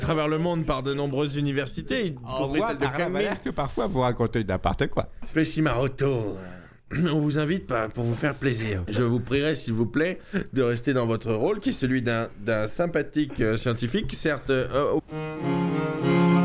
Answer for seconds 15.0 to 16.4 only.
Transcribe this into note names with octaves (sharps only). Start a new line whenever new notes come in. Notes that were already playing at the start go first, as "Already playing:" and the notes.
D#3
C#3 F3
D#3
C#3 F3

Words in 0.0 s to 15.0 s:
travers le monde par de nombreuses universités. celle de là, Cambridge. Valère, que parfois vous racontez n'importe quoi. Plessis Maroto, on vous invite pas pour vous faire plaisir. Je vous prierai, s'il vous plaît, de rester dans votre rôle, qui est celui d'un sympathique euh, scientifique, certes euh, au